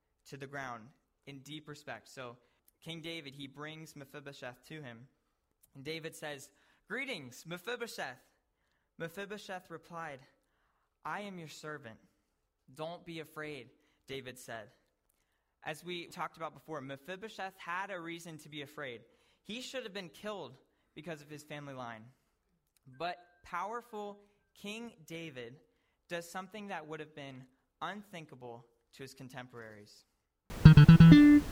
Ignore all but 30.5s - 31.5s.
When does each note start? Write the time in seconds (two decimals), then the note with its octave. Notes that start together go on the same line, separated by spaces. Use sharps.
30.65 D#3
30.77 D3
30.88 E3
31.00 E3
31.12 D4